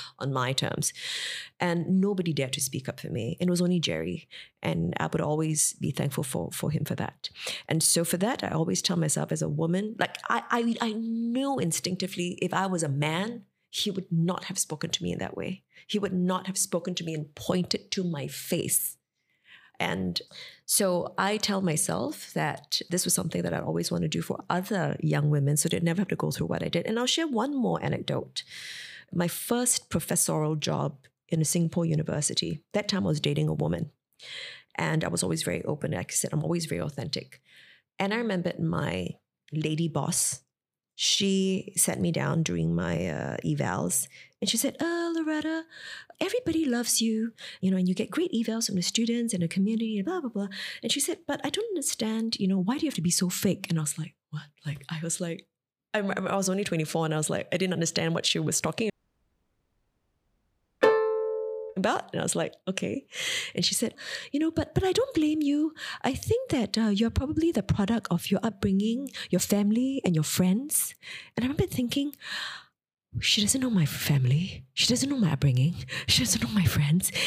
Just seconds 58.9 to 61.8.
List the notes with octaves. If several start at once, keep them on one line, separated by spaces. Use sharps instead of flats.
A4 C5 D5